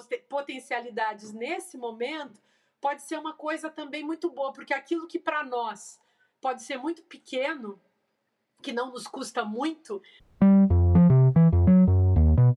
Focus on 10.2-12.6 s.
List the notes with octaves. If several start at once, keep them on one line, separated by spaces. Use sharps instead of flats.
G3
F2
F3
C3
E3
F2
F#3
F#2
D#2
B2